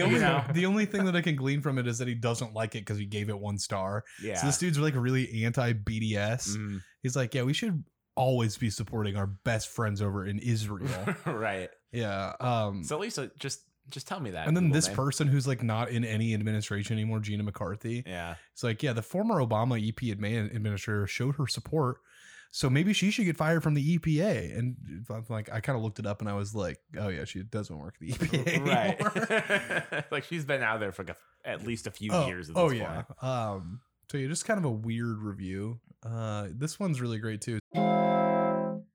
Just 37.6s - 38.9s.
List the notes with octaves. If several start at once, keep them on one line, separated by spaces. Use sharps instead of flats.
E3 F#3 G#3 C4 E4 F5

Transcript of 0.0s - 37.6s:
only know? the only thing that I can glean from it is that he doesn't like it because he gave it one star. yeah. So this dude's like really anti BDS. Mhm. He's like, yeah, we should always be supporting our best friends over in Israel. right. yeah. Um. So at least just just tell me that. and then Google this name. person who's like not in any administration anymore, Gina McCarthy. Yeah. It's like, yeah, the former Obama EP admin- administrator showed her support. So maybe she should get fired from the EPA. And I'm like, I kind of looked it up and I was like, oh yeah, she doesn't work at the EPA. right. like she's been out there for like a, at least a few oh, years. At oh this yeah. Um, so yeah, just kind of a weird review. Uh, this one's really great too.